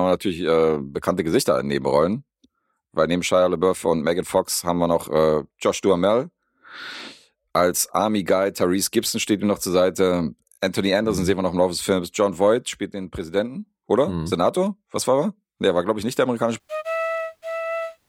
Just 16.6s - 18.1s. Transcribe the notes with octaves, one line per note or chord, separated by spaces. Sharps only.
D#5
E5
E5